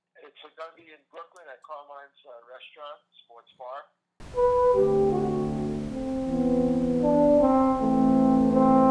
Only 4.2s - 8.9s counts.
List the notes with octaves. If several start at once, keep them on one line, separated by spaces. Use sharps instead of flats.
B4
D3 A3 C4 G4
F#4
C4
E3 B3
D4
C4
E3 A3 C4
C4